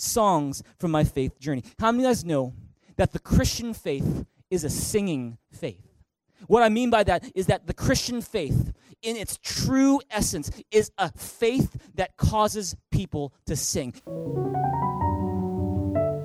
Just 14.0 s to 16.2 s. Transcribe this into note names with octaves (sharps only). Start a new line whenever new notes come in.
E3 C#5
B4
C#3 A#4
F#4
C#3 G4
F#5
E2 G5
A#5
F#3 B5
G2 A#5
F#3
F#3
G2
G2
D3 E5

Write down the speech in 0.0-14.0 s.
songs from my faith journey. How many of you guys know that the Christian faith is a singing faith? What I mean by that is that the Christian faith, in its true essence, is a faith that causes people to sing.